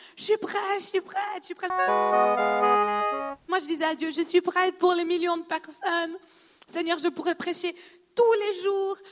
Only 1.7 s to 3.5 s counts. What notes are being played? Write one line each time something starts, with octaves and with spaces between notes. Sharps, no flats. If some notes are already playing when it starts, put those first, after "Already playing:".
Already playing: F#4
C#5
G#3 B4
B3 D#5
G#3 F5
G#4 D#5
G#4
C#4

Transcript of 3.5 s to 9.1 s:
Moi, je disais à Dieu, je suis prête pour les millions de personnes. Seigneur, je pourrais prêcher tous les jours,